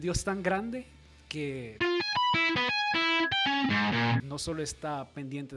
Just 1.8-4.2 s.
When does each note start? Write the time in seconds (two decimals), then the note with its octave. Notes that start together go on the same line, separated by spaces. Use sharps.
1.81 F4
2.01 G#5
2.17 B5
2.34 E4
2.56 B3
2.69 G#5
2.94 E4
3.32 G5
3.46 C#4
3.70 G#2
3.93 A#2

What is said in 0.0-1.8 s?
Dios tan grande que